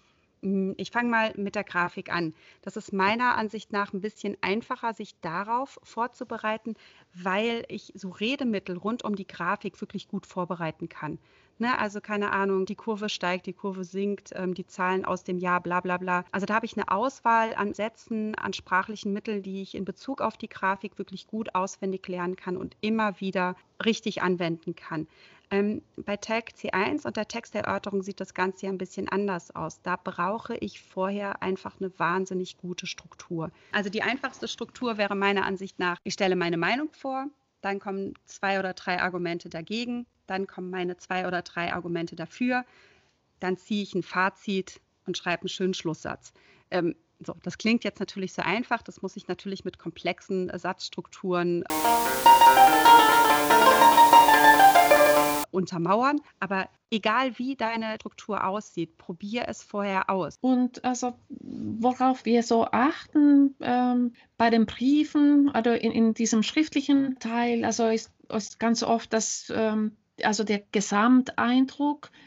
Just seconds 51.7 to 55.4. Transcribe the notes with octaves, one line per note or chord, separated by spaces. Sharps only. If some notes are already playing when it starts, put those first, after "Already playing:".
Already playing: D#3
A#3
C3
C3 A#5
A#5
C3
G5
D#3
A4
D3 A#4
A4
D3 A#4
A4
D3
A3 A#4
A#4
C5
D3
A#5
A3
A#5
D3 A#5
A5
D3
A5
D3
G5
D3 F5
D5
D3
D5
D3